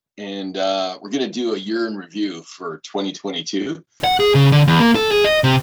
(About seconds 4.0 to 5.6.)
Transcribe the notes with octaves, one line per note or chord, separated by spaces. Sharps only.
F#5
G#4
C#3
D3
E2
A#3
A4
G#4
D#5
C3